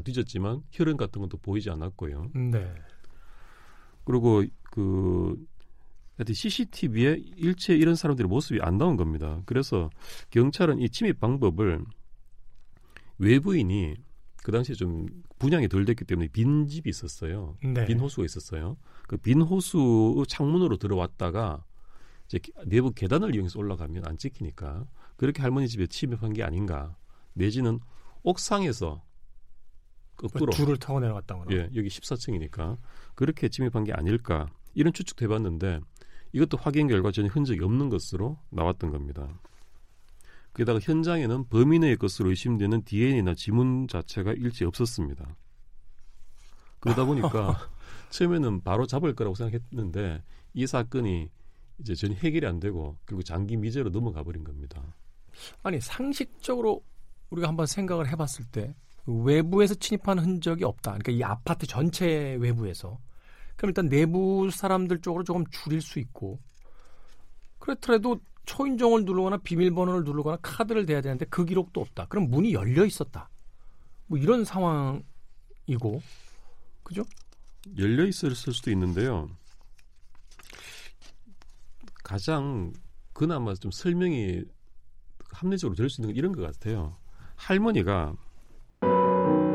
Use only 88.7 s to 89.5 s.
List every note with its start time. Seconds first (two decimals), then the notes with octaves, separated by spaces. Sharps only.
88.82 F#2 B4
89.03 F#2
89.24 D#3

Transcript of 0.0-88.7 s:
뒤졌지만 혈흔 같은 것도 보이지 않았고요. 네. 그리고 그 CCTV에 일체 이런 사람들의 모습이 안 나온 겁니다. 그래서 경찰은 이 침입 방법을 외부인이 그 당시에 좀 분양이 덜 됐기 때문에 빈 집이 있었어요. 네. 빈 호수가 있었어요. 그빈 호수 창문으로 들어왔다가 이제 내부 계단을 이용해서 올라가면 안 찍히니까 그렇게 할머니 집에 침입한 게 아닌가. 내지는 옥상에서 거꾸로 줄을 타고 내려갔다거나. 예, 여기 14층이니까 그렇게 침입한 게 아닐까 이런 추측도 해봤는데 이것도 확인 결과 전혀 흔적이 없는 것으로 나왔던 겁니다. 게다가 현장에는 범인의 것으로 의심되는 DNA나 지문 자체가 일체 없었습니다. 그러다 보니까 처음에는 바로 잡을 거라고 생각했는데 이 사건이 이제 전혀 해결이 안 되고 결국 장기 미제로 넘어가 버린 겁니다. 아니 상식적으로 우리가 한번 생각을 해봤을 때 외부에서 침입한 흔적이 없다. 그러니까 이 아파트 전체 외부에서 그럼 일단 내부 사람들 쪽으로 조금 줄일 수 있고 그렇더라도 초인종을 누르거나 비밀번호를 누르거나 카드를 대야 되는데 그 기록도 없다. 그럼 문이 열려 있었다. 뭐 이런 상황이고 그죠? 열려 있었을 수도 있는데요. 가장 그나마 좀 설명이 합리적으로 될수 있는 건 이런 것 같아요. 할머니가